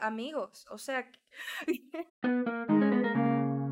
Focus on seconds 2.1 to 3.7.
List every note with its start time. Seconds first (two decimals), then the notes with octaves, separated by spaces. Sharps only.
2.24 B3 B4
2.46 A#3 A#4
2.69 D#3 G#3 D#4
2.81 C#4 C#5
2.92 B3 B4
3.03 A#3 A#4
3.15 C#3 A#3 C#4